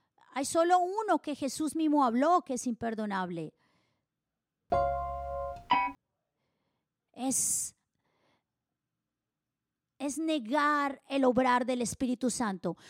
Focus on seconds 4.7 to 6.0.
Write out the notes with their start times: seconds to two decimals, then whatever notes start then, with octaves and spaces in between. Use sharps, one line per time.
4.72 C#2 C#5 F5 C6
5.71 C#4 G5 B5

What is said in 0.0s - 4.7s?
Hay solo uno que Jesús mismo habló que es imperdonable.